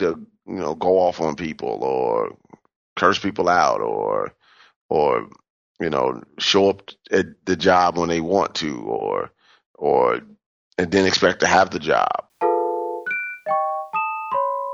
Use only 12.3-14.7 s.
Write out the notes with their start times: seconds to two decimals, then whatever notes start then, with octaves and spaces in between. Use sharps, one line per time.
12.41 F4 G#4 A4 B4 F5 A5
13.06 F#6 D7
13.46 D#5 G5 C#6
13.93 A5 D#6 E7
14.31 C#5 B5 C6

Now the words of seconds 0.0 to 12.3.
to you know go off on people or curse people out or or you know show up at the job when they want to or or and then expect to have the job